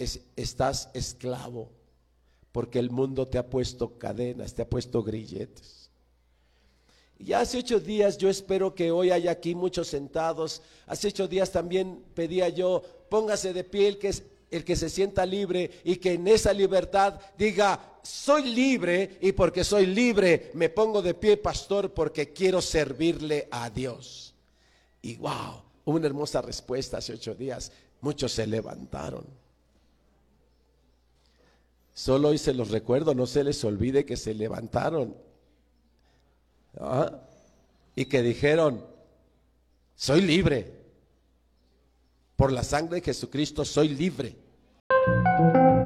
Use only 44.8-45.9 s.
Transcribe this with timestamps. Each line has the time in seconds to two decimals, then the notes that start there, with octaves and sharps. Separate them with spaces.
44.90 C5
45.07 A#1
45.26 F#5
45.39 E3
45.55 C4
45.71 A#1